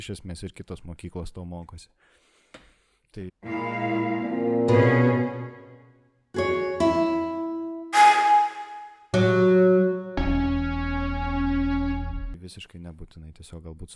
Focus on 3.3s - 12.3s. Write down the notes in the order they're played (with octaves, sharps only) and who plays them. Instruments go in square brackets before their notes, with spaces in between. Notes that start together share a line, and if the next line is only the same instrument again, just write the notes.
[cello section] A#2 G#3 F5 [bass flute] E4
[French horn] A#2 [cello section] F3 [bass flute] C4
[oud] B2 [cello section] B3 C#4 G#4
[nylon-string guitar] F#4 G#4 C#5
E4
[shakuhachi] G#5
[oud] F#3
[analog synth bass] E1 [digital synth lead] C#4